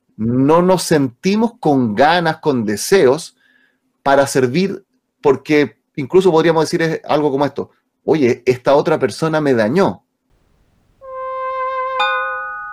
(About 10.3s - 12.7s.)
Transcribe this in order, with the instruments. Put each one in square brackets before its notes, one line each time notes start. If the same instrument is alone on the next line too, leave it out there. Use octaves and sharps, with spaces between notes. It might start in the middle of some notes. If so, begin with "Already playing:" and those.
[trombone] C5
[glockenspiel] G#5 D#6 F#6